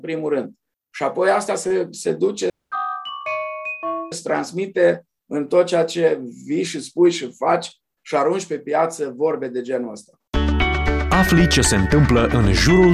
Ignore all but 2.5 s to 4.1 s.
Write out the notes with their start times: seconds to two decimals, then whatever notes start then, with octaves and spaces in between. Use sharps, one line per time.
2.72 F#5 G5 D6 D#6 G6
3.05 C#6 D6 F#7
3.26 D#5 C#6 C#7 D#7
3.65 D#7
3.83 E4 E5 C#6